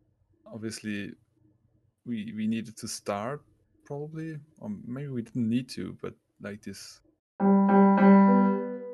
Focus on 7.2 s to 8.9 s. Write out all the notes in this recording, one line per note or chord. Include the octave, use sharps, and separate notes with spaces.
G3
G3
G3
B3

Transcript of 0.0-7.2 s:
obviously we we needed to start probably or maybe we didn't need to but like this